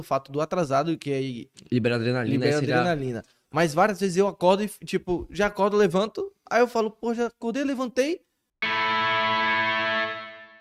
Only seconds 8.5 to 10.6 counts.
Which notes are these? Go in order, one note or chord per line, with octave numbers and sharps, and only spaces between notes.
A3 E4